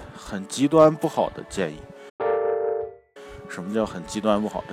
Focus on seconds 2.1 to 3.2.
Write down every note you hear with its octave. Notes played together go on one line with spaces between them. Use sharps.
G4 A4 A#4 D5 F5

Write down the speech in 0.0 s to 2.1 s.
很极端不好的建议。